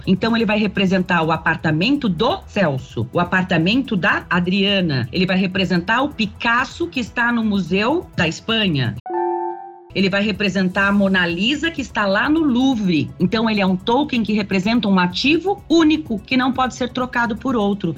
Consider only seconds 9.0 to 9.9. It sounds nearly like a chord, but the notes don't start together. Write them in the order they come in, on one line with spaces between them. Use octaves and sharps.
F#5 F4 A5 G5